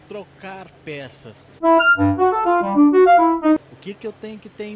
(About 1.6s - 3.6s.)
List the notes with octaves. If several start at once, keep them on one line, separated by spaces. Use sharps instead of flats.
E4
F6
G2
F#4
A4
F4
G3
D4
F#4
F5
E4
D#4